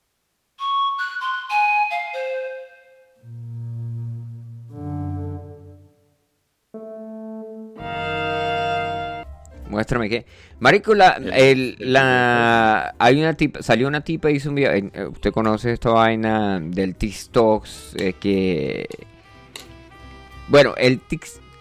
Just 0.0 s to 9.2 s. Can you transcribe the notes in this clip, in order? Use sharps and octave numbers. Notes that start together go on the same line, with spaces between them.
C#6
F#6
C6
G#5
F5
C5
A#2
F#2 D3
A3
F#1 D#3 F5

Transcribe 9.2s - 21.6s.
Muéstrame qué. Marico, la, el, la, hay una tipa, salió una tipa y hizo un video. Eh, usted conoce esta vaina del TikTok eh, que. Bueno, el TikTok